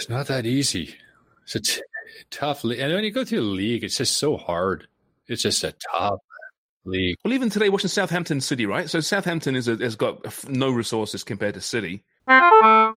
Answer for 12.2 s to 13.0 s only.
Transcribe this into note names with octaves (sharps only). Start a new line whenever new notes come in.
C4
F4
A4
A3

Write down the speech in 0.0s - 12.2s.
it's not that easy. It's a t- tough league, and when you go through the league, it's just so hard. It's just a tough league. Well, even today, watching Southampton City, right? So Southampton is a, has got no resources compared to City,